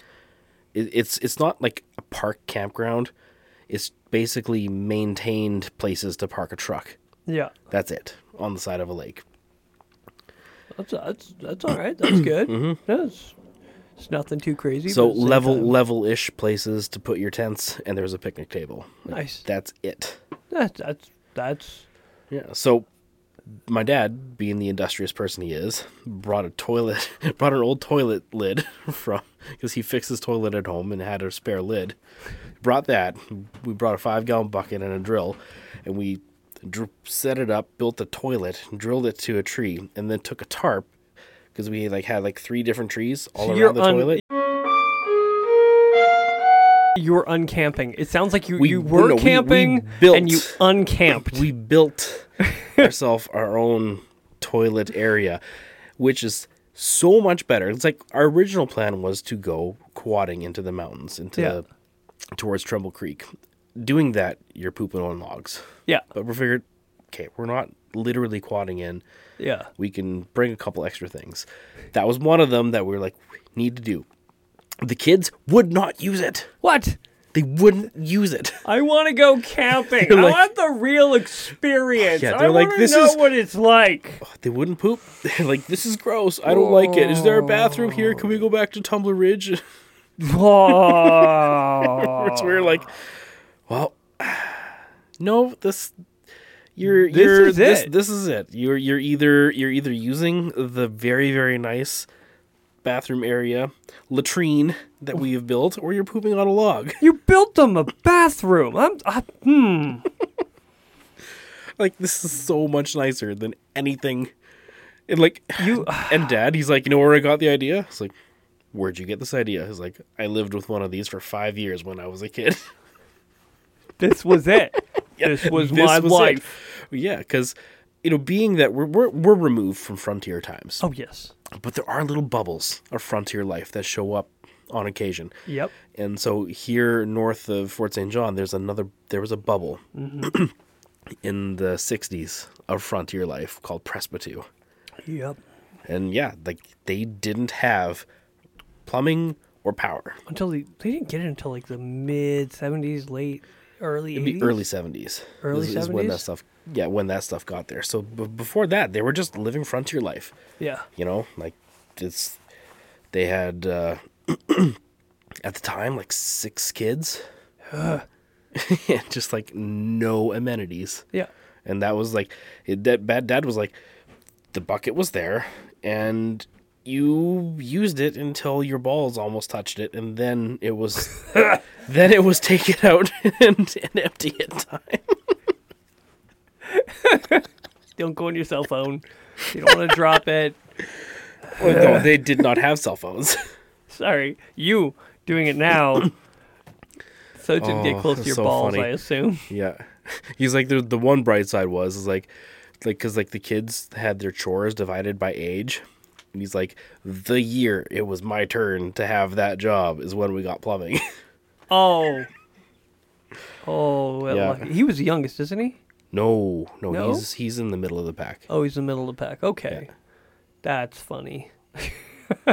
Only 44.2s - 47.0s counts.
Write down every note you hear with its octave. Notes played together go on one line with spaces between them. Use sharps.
C#4
D6
G#4
A#4
F5
F#5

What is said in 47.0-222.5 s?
you're uncamping. It sounds like you We- you were no, we- we camping built- and you uncamped. we built ourselves our own toilet area, which is so much better. It's like our original plan was to go quadding into the mountains, into Yeah. the, towards Trumbull Creek. Doing that, you're pooping on logs. yeah. But we figured, okay, we're not literally quadding in, Yeah. we can bring a couple extra things. That was one of them that we were like, we need to do. The kids would not use it. What? They wouldn't use it. I want to go camping. They're I like- want the real experience. Yeah, I they're like, want to "This know is- what it's like. Oh, they wouldn't poop. They're like, this is gross. I don't like it. Is there a bathroom here? Can we go back to Tumbler Ridge? Oh. we were like, well, no, this you're This you're is this it. this is it. You're you're either you're either using the very very nice bathroom area latrine that we have built, or you're pooping on a log. you built them a bathroom. I'm. I, hmm. like this is so much nicer than anything. And like You- and dad, he's like, you know where I got the idea? It's like, where'd you get this idea? He's like, I lived with one of these for five years when I was a kid. This was it. this was This my was it. life. Yeah, because you know, being that we're, we're we're removed from frontier times, Oh yes. but there are little bubbles of frontier life that show up on occasion. Yep. And so here north of Fort St. John, there's another. There was a bubble mm-hmm. in the '60s of frontier life called Prespatou. Yep. And yeah, like they didn't have plumbing or power. Until they, they didn't get it until like the mid '70s, late early It'd be early seventies. Early is, is when that stuff. Yeah, when that stuff got there. So b- before that, they were just living frontier life. Yeah. You know, like it's they had uh, at the time like six kids, and just like no amenities. Yeah. and that was like it, that bad dad was like the bucket was there and you used it until your balls almost touched it and then it was then it was take it out and, and empty it time Don't go on your cell phone. You don't want to drop it. Well, no they did not have cell phones Sorry, you doing it now. So it didn't get Oh, close to your so balls, funny. I assume. yeah he's like the, the one bright side was is like like because like the kids had their chores divided by age and he's like the year it was my turn to have that job is when we got plumbing Oh. Oh, well, Yeah. lucky. he was the youngest, isn't he? no no, No? he's he's in the middle of the pack Oh, he's in the middle of the pack. Okay. That's funny.